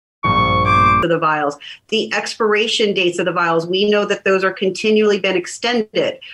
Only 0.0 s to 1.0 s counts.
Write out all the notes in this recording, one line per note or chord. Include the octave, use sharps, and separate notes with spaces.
A#1 G2 C#6
C5 D6 G#6